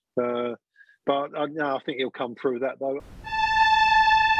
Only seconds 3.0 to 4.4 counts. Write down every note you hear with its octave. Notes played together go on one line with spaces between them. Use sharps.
A5